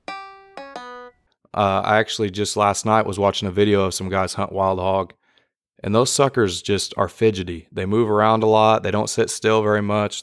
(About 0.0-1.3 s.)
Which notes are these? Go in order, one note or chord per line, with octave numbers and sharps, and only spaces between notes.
G4
C#4
B3